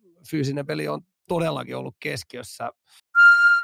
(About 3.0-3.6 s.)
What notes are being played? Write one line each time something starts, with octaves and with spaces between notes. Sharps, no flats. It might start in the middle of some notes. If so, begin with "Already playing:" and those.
F6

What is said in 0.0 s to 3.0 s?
fyysinen peli on todellakin ollut keskiössä